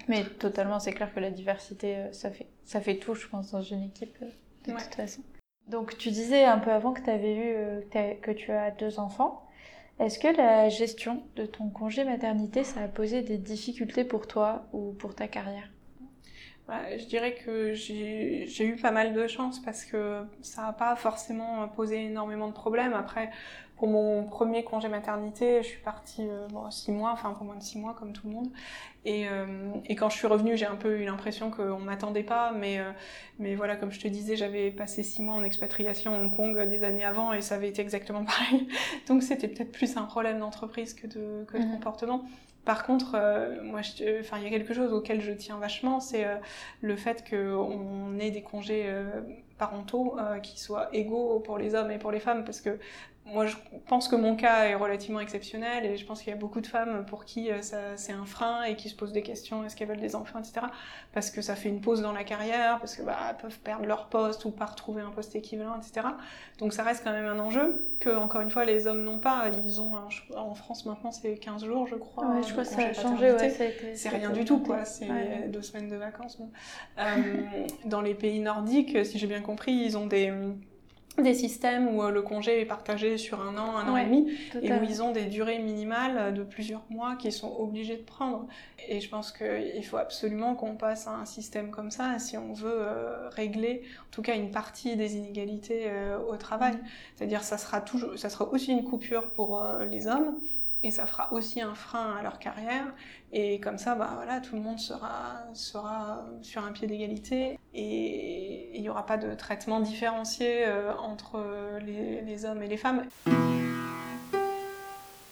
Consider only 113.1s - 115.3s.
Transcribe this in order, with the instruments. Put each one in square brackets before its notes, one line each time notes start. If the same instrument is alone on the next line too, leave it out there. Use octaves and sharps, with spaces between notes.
[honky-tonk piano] B2 E3
G4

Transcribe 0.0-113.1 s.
Mais totalement, c'est clair que la diversité, euh, ça fait ça fait tout, je pense, dans une équipe de toute façon. Donc tu disais un peu avant que tu avais eu que tu as deux enfants. Est-ce que la gestion de ton congé maternité, ça a posé des difficultés pour toi ou pour ta carrière? Bah, je dirais que j'ai eu pas mal de chance parce que ça n'a pas forcément posé énormément de problèmes. Après, pour mon premier congé maternité, je suis partie euh, bon, six mois, enfin pour moins de six mois comme tout le monde. Et, euh, et quand je suis revenue, j'ai un peu eu l'impression qu'on m'attendait pas, mais euh, mais voilà, comme je te disais, j'avais passé six mois en expatriation à Hong Kong des années avant et ça avait été exactement pareil. Donc c'était peut-être plus un problème d'entreprise que de que de mmh. comportement. Par contre, euh, moi, enfin, il y a quelque chose auquel je tiens vachement, c'est euh, le fait qu'on ait des congés euh, parentaux qui soient égaux pour les hommes et pour les femmes, parce que moi, je pense que mon cas est relativement exceptionnel et je pense qu'il y a beaucoup de femmes pour qui euh, ça, c'est un frein et qui se posent des questions, est-ce qu'elles veulent des enfants, etc. Parce que ça fait une pause dans la carrière, parce que bah, elles peuvent perdre leur poste ou pas retrouver un poste équivalent, etc. Donc ça reste quand même un enjeu que, encore une fois, les hommes n'ont pas. Ils ont, en France maintenant, c'est 15 jours, je crois. Ouais, je crois que ça a changé, ouais, C'est rien du tout, quoi. C'est deux semaines de vacances. Bon. Euh, dans les pays nordiques, si j'ai bien compris, ils ont des des systèmes où euh, le congé est partagé sur un an, un an et demi, et où ils ont des durées minimales de plusieurs mois qu'ils sont obligés de prendre. Et je pense qu'il faut absolument qu'on passe à un système comme ça si on veut euh, régler, en tout cas, une partie des inégalités euh, au travail. Mm. C'est-à-dire, ça sera toujours, ça sera aussi une coupure pour les hommes, et ça fera aussi un frein à leur carrière et comme ça bah voilà tout le monde sera sera sur un pied d'égalité et il n'y aura pas de traitement différencié euh, entre les, les, hommes et les femmes.